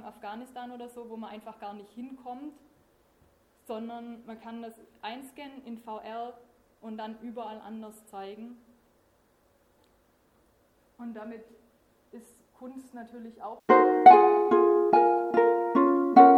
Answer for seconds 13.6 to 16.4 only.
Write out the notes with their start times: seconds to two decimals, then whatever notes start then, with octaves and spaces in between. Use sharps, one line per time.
13.69 D#4 F#4 A#4 C5
14.06 F#5
14.10 F4 G#4 G#5
14.51 F4 G#4
14.93 F4 A#4 G#5
15.34 F4 A#4
15.75 C#4 F4
16.16 C#4 F4 A#4 F#5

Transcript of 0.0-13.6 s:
Afghanistan oder so, wo man einfach gar nicht hinkommt, sondern man kann das einscannen in VR und dann überall anders zeigen. Und damit ist Kunst natürlich auch